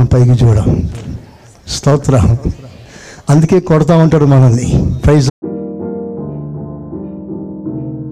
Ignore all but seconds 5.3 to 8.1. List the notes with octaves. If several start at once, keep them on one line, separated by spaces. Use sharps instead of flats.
F2 D#3 G3 A#3 F4
F2 D#3 G3 A#3 F4
D2 D3 F3 G#3
D2 D3 F3 G#3
F2 D#3 G3
F2 D#3 G3
D2 C3 D#3